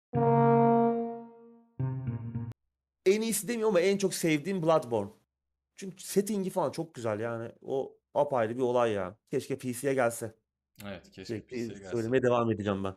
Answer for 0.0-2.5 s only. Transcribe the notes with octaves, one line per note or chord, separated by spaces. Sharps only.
C#3 A#3
C3
A#2
A#2